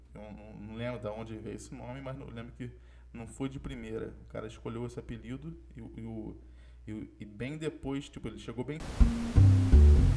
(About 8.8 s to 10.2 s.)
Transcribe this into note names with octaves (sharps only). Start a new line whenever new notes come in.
A#3
G2 C4
D2
F1 D#2